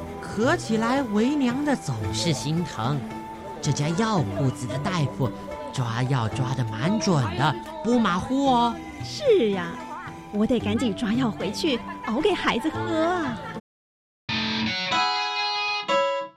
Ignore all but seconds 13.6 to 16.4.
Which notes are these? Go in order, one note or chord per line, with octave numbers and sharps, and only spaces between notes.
A3 D#4
C#5 F#5
E4 G#4 F#5
E4 C#5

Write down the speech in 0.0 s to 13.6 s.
咳起来为娘的总是心疼。这家药铺子的大夫抓药抓的蛮准的，不马虎哦。是呀。我得赶紧抓药回去熬给孩子喝啊！